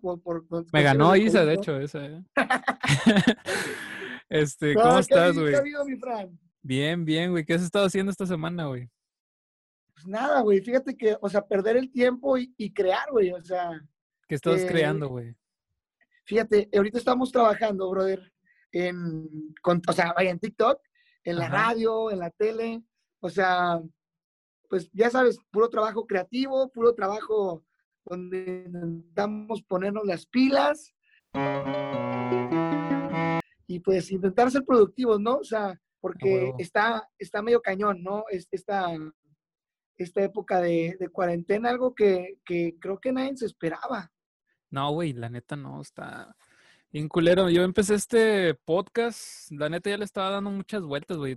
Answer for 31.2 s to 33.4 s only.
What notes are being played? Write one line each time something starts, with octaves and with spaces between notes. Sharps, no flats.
C#3 C#5
D5
C#5
C#3
D5
B2 C#5
G4
F#4
E3 E4
D4
C#4
E3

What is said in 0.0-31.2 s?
Por, por, me ganó Isa, de hecho, esa. ¿eh? Este, ¿cómo estás, güey? Bien, bien, güey. ¿Qué has estado haciendo esta semana, güey? Pues nada, güey. Fíjate que, o sea, perder el tiempo y, crear, güey. O sea. ¿Qué estás creando, güey? Fíjate, ahorita estamos trabajando, brother, en, o sea, vaya en TikTok, en la radio, en la tele. O sea, pues ya sabes, puro trabajo creativo, puro trabajo donde intentamos ponernos las pilas